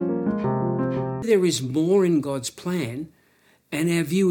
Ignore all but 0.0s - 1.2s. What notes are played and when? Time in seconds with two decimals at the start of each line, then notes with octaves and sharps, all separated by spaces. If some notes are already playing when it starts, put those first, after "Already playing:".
Already playing: F3 G3 C#4
0.09 A#3
0.26 G#3
0.44 C3
0.61 F3
0.79 C4
0.96 C3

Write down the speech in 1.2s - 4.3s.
there is more in God's plan and our view